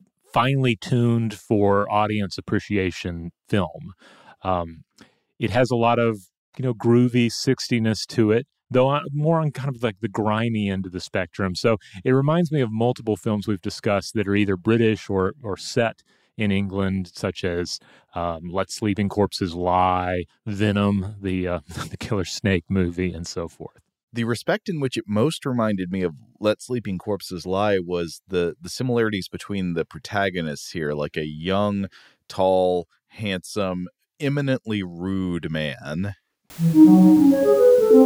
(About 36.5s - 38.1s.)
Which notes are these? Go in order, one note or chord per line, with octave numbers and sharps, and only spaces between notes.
E3
D#4
F#3
D#4
C#4
C#5
G#4
B4
A4
C4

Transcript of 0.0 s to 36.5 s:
finely tuned for audience appreciation film. Um, it has a lot of, you know, groovy 60ness to it though more on kind of like the grimy end of the spectrum. So it reminds me of multiple films we've discussed that are either British or or set in England, such as um, Let Sleeping Corpses Lie, Venom, the uh, the killer snake movie, and so forth. The respect in which it most reminded me of Let Sleeping Corpses Lie was the the similarities between the protagonists here, like a young, tall, handsome, eminently rude man.